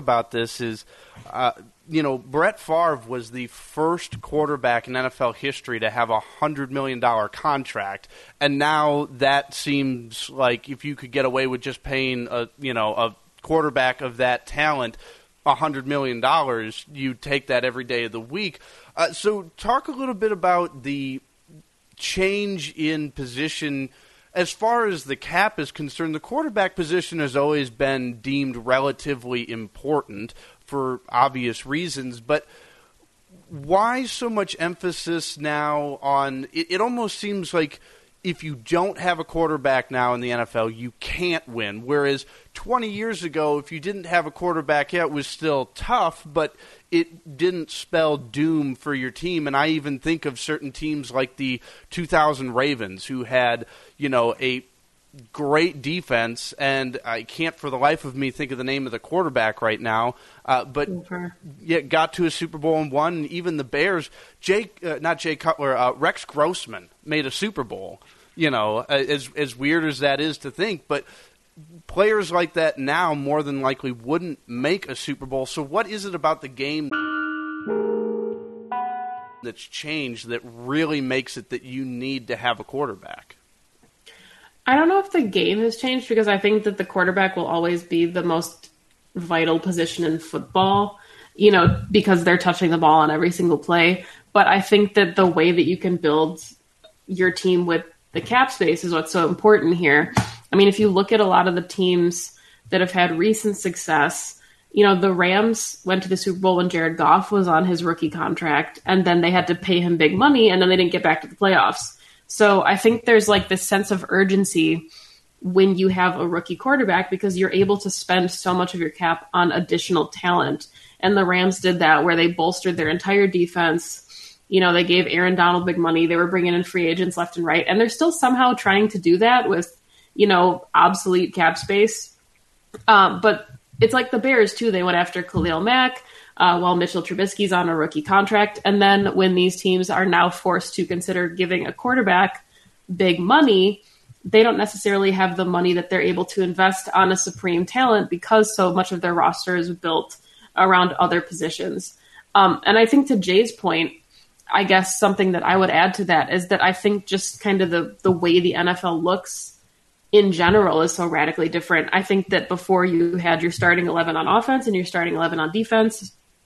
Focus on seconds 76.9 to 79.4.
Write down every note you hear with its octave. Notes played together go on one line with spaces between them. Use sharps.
D#4 D6 F6 F#6
A3 G4 G#4 A#4
F#5 B5